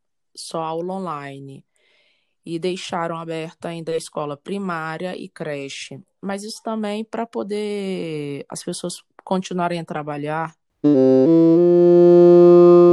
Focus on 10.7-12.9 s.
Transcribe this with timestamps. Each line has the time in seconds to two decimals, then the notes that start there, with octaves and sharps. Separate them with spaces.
10.84 D3
10.95 C3
11.26 E3
11.56 F3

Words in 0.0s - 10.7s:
só aula online. E deixaram aberta ainda a escola primária e creche. Mas isso também para poder as pessoas continuarem a trabalhar,